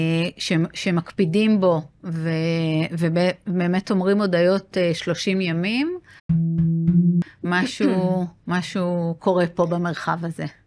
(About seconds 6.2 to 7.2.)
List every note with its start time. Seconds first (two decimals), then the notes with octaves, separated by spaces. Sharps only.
6.29 E3
6.58 E3
6.88 F3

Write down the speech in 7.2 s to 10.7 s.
משהו, משהו קורה פה במרחב הזה.